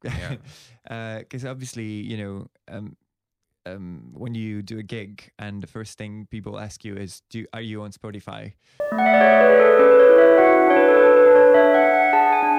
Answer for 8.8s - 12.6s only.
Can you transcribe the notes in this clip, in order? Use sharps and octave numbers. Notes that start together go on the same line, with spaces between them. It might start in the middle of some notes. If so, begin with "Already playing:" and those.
Already playing: D5
A3
F#5
E5
D5
G#4 C#5
B4
G#4
A4
C#4 B4
B4
C#5
E4
E5
F#4 F#5
D4 C#5
B4
A4
D4 B4
B4
D4
C#5
D4 E5
F#5
D4
F#5
G#4 A5
G#5
D4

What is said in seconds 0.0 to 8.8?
Yeah. Because obviously, you know, um, um, when you do a gig and the first thing people ask you is, "Do are you on Spotify?"